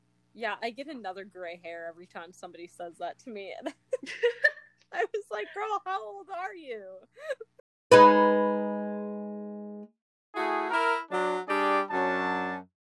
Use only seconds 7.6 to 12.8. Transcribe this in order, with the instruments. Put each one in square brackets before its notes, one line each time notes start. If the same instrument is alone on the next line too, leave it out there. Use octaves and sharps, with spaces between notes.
[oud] G#3 D#4 B4
[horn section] A3 E4 F#4 G#4
E4 A#4
F#3 D4
G3 D4 G4 G#4 D5
F#2 F#3 C#4 D4 A5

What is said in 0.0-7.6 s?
Yeah, I get another gray hair every time somebody says that to me. And I was like, girl, how old are you?